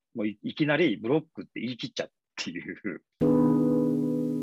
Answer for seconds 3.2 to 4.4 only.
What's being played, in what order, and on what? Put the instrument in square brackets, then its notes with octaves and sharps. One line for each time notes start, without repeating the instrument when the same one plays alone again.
[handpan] D#3 B3 D4 G#4 B4